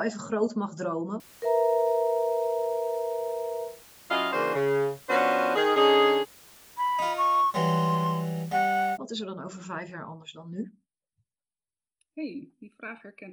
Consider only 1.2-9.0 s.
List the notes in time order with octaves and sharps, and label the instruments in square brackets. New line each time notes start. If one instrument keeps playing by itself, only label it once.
[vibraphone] A#4 B4 E5 A#5
[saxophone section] F#3 C#4 E4 F4 D#5 F5
C#3 E3 A#3 D4 F#4 C5
C#3
F3 B3 C#4 D4 F#4 C5
D#3 G#4
D3 C#4 D#4 G#4
[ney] B5
[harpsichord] D#4 F4
[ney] C#6
[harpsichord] E3 F#3 G3 [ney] C6
[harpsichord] G3 [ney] F#5